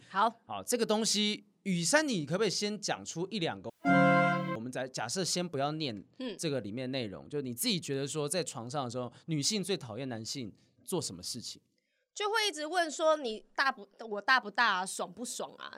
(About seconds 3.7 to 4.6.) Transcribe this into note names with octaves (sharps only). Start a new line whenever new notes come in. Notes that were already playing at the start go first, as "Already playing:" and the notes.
D3 F#3 C#4 E4 C5 F5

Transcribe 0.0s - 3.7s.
好，好，这个东西，雨山，你可不可以先讲出一两个？